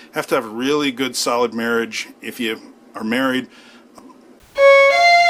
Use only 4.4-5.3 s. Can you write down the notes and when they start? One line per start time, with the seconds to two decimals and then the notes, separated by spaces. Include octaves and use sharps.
4.57 C#5
4.94 F5